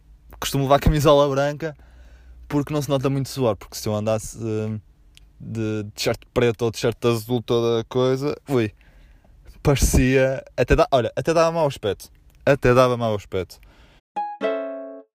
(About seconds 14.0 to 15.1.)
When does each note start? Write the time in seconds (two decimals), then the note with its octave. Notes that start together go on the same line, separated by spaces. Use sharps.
14.16 G#5
14.41 C#4 A4 C5 E5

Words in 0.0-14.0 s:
costumo levar camisola branca porque não se nota muito suor. Porque se eu andasse. Uh, de t-shirt preto ou t-shirt azul, toda a coisa, ui, parecia. Até dá, olha, até dava mau aspecto. Até dava mau aspecto.